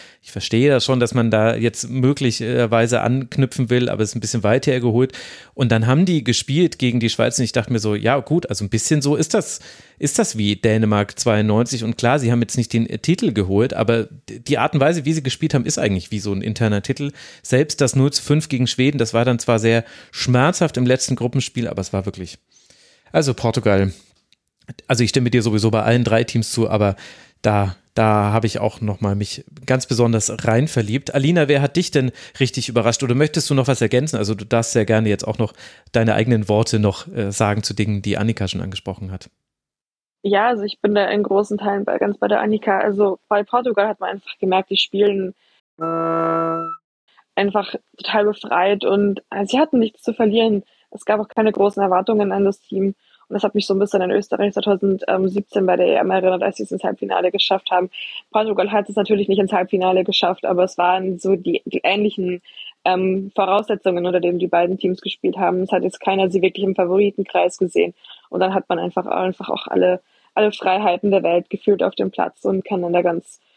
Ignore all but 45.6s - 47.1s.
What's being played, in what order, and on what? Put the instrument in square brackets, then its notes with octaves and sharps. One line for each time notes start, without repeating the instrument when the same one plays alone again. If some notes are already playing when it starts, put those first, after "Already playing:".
[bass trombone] E3 [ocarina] E6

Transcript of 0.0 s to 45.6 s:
ich verstehe das schon, dass man da jetzt möglicherweise anknüpfen will, aber es ist ein bisschen weit hergeholt. Und dann haben die gespielt gegen die Schweiz und ich dachte mir so, ja gut, also ein bisschen so ist das, ist das wie Dänemark 92 und klar, sie haben jetzt nicht den Titel geholt, aber die Art und Weise, wie sie gespielt haben, ist eigentlich wie so ein interner Titel. Selbst das 0 zu 5 gegen Schweden, das war dann zwar sehr schmerzhaft im letzten Gruppenspiel, aber es war wirklich also Portugal. Also ich stimme dir sowieso bei allen drei Teams zu, aber da, da habe ich auch nochmal mich ganz besonders rein verliebt. Alina, wer hat dich denn richtig überrascht? Oder möchtest du noch was ergänzen? Also du darfst sehr gerne jetzt auch noch deine eigenen Worte noch äh, sagen zu Dingen, die Annika schon angesprochen hat. Ja, also ich bin da in großen Teilen bei, ganz bei der Annika. Also bei Portugal hat man einfach gemerkt, die spielen